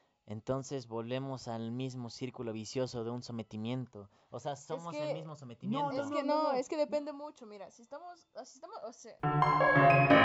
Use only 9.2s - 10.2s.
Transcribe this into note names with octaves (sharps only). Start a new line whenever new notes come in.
D3
C6
C#5
C#3
D#7
A1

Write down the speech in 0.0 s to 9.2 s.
entonces volvemos al mismo círculo vicioso de un sometimiento. O sea, somos que- el mismo sometimiento. Es no, que no, no, no. es que depende mucho. Mira, si estamos, si estamos, o sea,